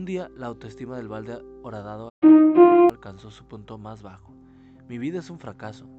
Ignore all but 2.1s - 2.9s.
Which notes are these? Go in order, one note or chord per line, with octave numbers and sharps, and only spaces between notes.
D#4
F4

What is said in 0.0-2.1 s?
día la autoestima del balde horadado